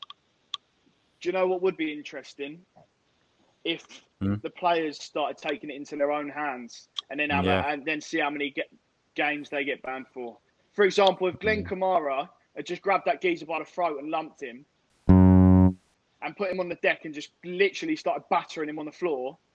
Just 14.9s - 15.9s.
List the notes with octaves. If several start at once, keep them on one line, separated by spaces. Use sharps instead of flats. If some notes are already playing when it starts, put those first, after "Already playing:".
F#2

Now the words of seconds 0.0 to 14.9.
Do you know what would be interesting? If Hmm. the players started taking it into their own hands and then have a- and then see how many get, games they get banned for. For example, if Glen Hmm. Kamara had just grabbed that geezer by the throat and lumped him